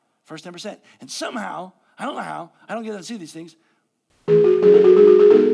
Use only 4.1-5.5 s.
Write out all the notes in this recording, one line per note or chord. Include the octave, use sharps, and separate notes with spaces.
E3 A3 E4 G#4
F#4
F#3 C#4 E4 G#4
A4
F#4
G#3 D#4 G#4
F#4
G#4
G#3 B3 D#4 A4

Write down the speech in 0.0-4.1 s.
first 10%. And somehow, I don't know how, I don't get to see these things,